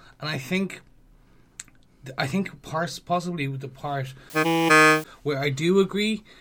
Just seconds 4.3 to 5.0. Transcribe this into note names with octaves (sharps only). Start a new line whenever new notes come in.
D#3
E3
D#3